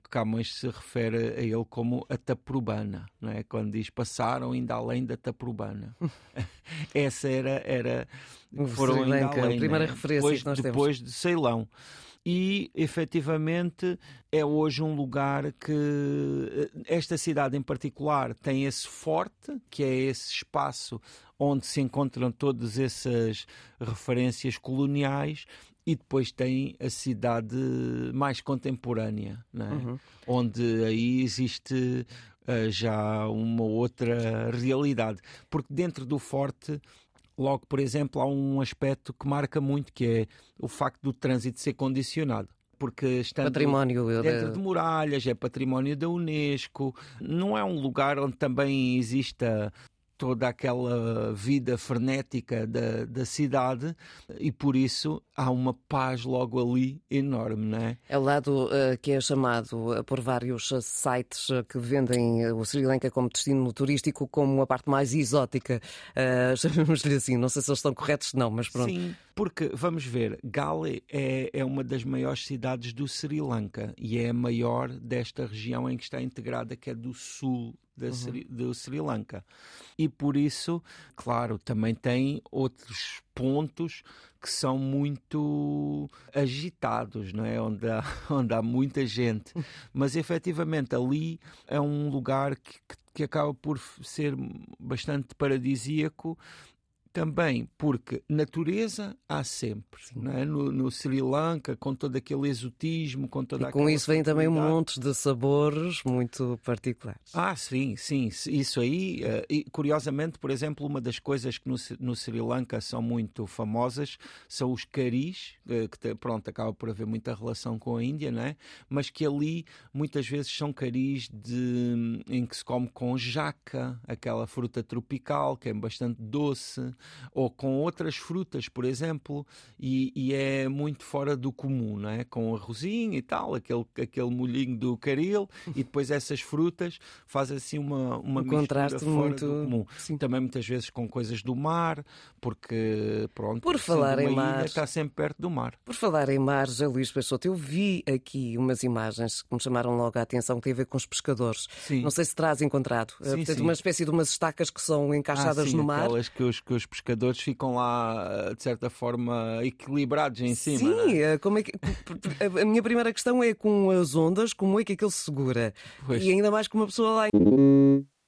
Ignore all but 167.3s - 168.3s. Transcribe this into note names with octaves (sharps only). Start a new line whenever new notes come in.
G#2
F2
G#2
C3
C#3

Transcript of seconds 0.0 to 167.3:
que Camões se refere a ele como a Taprobana, não é? quando diz passaram ainda além da Taprobana. Essa era, era foram ainda além, a primeira né? referência depois, que nós depois temos. de Ceilão e efetivamente é hoje um lugar que eh, esta cidade em particular tem esse forte, que é esse espaço onde se encontram todas essas referências coloniais e depois tem a cidade mais contemporânea, é? uhum. onde aí existe uh, já uma outra realidade. Porque dentro do forte Logo, por exemplo, há um aspecto que marca muito, que é o facto do trânsito ser condicionado. Porque estando património dentro de muralhas, é património da Unesco, não é um lugar onde também exista toda aquela vida frenética da, da cidade e por isso há uma paz logo ali enorme, não é? É o lado uh, que é chamado uh, por vários uh, sites que vendem o Sri Lanka como destino turístico como a parte mais exótica, chamemos-lhe assim. Não sei se eles estão corretos, não, mas pronto. Sim, porque vamos ver, Gale é, é uma das maiores cidades do Sri Lanka e é a maior desta região em que está integrada, que é do sul da Sri, do Sri Lanka. E por isso, claro, também tem outros pontos que são muito agitados, não é? Onde há, onde há muita gente. Mas efetivamente ali é um lugar que, que acaba por ser bastante paradisíaco também porque natureza há sempre, é? no, no, Sri Lanka, com todo aquele exotismo, com toda e com isso vem também um monte de sabores muito particulares. Ah, sim, sim, isso aí. Uh, curiosamente, por exemplo, uma das coisas que no, no Sri Lanka são muito famosas são os caris, uh, que pronto, acaba por haver muita relação com a Índia, não é? Mas que ali muitas vezes são caris de, em que se come com jaca, aquela fruta tropical que é bastante doce ou com outras frutas, por exemplo, e, e, é muito fora do comum, não é? Com arrozinho e tal, aquele, aquele molhinho do caril e depois essas frutas faz assim uma, uma um contraste fora muito do comum. Sim. Também muitas vezes com coisas do mar, porque pronto, por falar em mar, está sempre perto do mar. Por falar em mar, José Luís Peixoto, eu vi aqui umas imagens que me chamaram logo a atenção que tem a ver com os pescadores. Sim. Não sei se terás encontrado. Sim, Portanto, sim. uma espécie de umas estacas que são encaixadas ah, no mar. Aquelas que os, que os pescadores ficam lá, de certa forma, equilibrados em cima. Sim, é? como é que... a minha primeira questão é com as ondas, como é que aquilo se segura? Pois. E ainda mais com uma pessoa lá